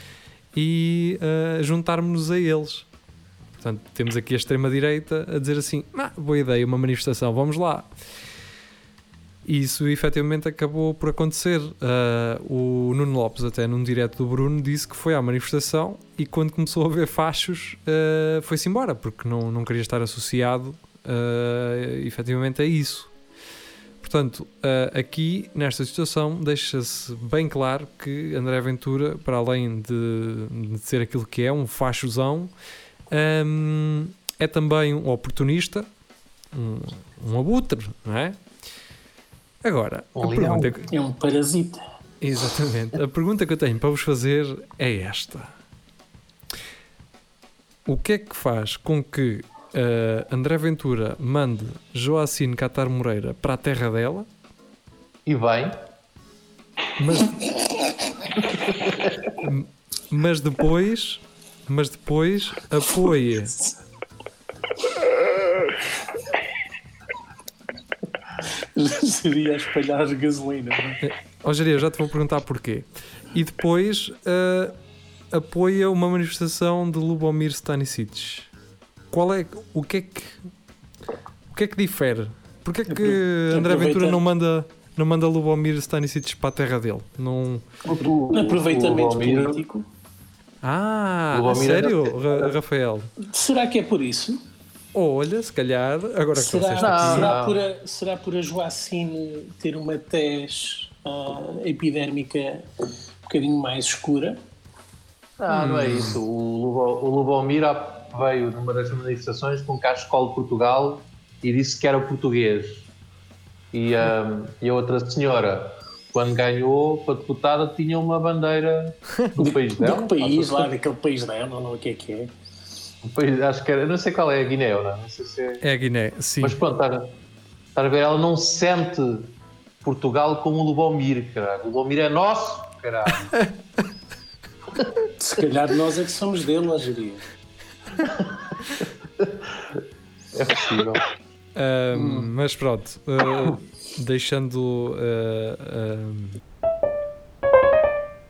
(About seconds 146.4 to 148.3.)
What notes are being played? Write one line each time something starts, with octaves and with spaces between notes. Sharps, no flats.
E5
D5
C#5
C5
C#5
D#5
D5